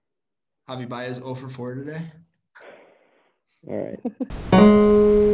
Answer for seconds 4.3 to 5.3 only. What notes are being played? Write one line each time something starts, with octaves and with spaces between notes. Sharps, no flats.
F#3
G#3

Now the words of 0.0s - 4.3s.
Javi Baez 0 for 4 today. All right.